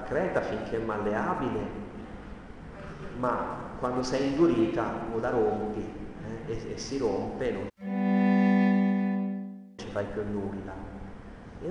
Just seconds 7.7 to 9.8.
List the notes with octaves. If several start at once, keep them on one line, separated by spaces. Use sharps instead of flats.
G3 B3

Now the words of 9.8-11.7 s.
ci fai più nulla. E